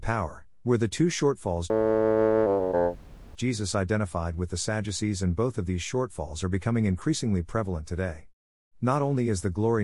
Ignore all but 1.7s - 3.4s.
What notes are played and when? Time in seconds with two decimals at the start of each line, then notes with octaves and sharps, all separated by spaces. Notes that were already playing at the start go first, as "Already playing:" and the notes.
Already playing: A2
2.46 G2
2.59 F#2
2.73 F2